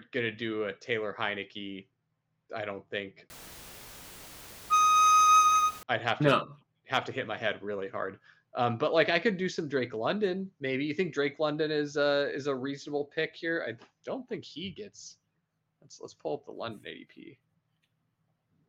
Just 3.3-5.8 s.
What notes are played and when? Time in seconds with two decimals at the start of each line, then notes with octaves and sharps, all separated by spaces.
4.71 D#6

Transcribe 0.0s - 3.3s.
gonna do a Taylor Heinicke. I don't think